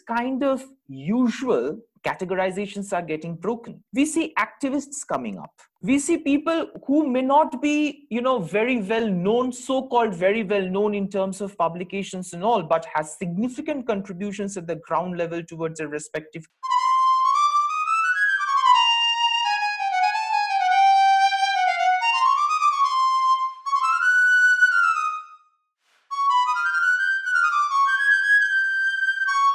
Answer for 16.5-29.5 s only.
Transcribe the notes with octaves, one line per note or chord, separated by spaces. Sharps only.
C6
B5
C6
C#6
D6
D6
D#6
E6
F#6
G#6
G6
D6
C#6
C6
B5
A#5
G#5
G#5
G5
F#5
G#5
A5
G#5
G5
F#5
G5
F#5
F5
F#5
A#5
C6
C#6
D6
D#6
D6
C#6
C6
C#6
C6
E6
F6
F#6
F6
E6
D#6
C#6
B5
D#6
F6
G6
F6
F#6
G6
F#6
F6
D#6
D6
C#6
G6
G#6
G6
G#6
G6
C#6